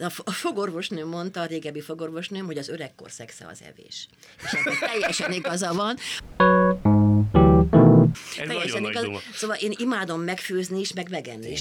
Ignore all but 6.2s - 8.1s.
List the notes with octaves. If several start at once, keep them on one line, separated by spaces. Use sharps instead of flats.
F#3 B4 C#5
G#2
D2 E3 F#3 G4
B2 D#3 E3 A3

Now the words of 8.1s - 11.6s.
Ez teljesen igaz. Szóval én imádom megfőzni is, meg megenni is.